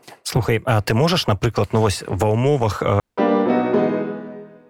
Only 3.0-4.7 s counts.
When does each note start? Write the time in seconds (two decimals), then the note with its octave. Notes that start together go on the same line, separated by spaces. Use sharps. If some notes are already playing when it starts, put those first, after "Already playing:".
3.17 G3 A#3 D4 G4 B4
3.45 B2 F#3 B3 D#4 F#4
3.73 E3 G#3 B3 D#4